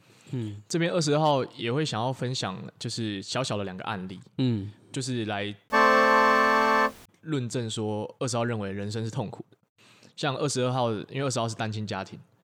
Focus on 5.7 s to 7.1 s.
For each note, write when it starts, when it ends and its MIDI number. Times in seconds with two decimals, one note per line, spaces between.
5.73 6.85 57
5.73 6.85 60
5.73 6.85 72
5.73 6.85 74
5.73 6.85 81
5.73 6.85 85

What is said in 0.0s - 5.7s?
嗯，这边二十二号也会想要分享，就是小小的两个案例，嗯，就是来